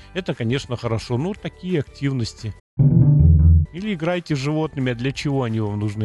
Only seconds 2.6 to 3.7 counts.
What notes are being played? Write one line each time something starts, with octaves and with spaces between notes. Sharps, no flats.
B2 D3
E3
B2 D3
E2
E2